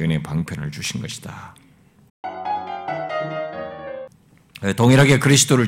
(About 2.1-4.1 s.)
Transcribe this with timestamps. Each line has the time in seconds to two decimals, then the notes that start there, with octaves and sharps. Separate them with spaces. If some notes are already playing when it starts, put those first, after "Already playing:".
2.24 F#2 E5 F#5
2.45 F#5 G#5
2.56 F#2
2.67 F5 G5
2.88 D#3 E5 F#5
3.09 D#5 F5
3.20 D#3
3.30 D#5 F5
3.52 D#2 C#5 D#5
3.70 D5
3.79 C#5
3.87 C5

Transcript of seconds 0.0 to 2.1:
은혜 방편을 주신 것이다.